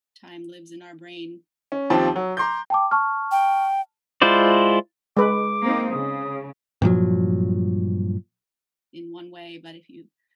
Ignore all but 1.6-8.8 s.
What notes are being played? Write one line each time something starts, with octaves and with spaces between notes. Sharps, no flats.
C#4
D#2 F3 C4 G4 A5
F#3
A#5 C6 D6 G6
G5 A5 D6
A5 C#6 F6
G5
G#3 E4 F4 C5 D5
G#3 B4 D6
A#3 C4 D#4
C#3 D#6
G2 A#2 F3 F#3